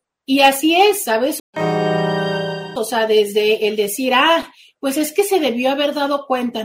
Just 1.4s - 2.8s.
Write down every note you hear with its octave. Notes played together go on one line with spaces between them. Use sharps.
A1 G#2 G3 G#3 D#4 F#4 A#5 G6